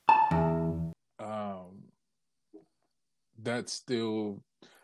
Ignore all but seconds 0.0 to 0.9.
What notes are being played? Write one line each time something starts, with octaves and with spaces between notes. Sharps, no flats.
A5
E2